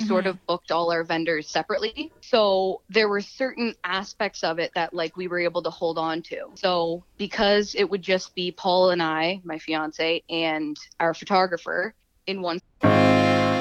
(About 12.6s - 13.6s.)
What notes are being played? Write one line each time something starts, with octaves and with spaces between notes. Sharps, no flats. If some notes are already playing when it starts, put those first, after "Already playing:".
G#1 C4 F4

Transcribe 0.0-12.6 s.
sort of booked all our vendors separately. So there were certain aspects of it that like we were able to hold on to. So because it would just be Paul and I, my fiance, and our photographer in one